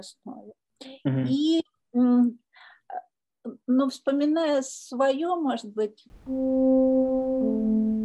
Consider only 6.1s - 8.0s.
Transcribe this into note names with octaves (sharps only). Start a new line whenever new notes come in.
C4
A3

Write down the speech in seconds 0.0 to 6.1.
основе. Mm-hmm. И ну, вспоминая свое, может быть,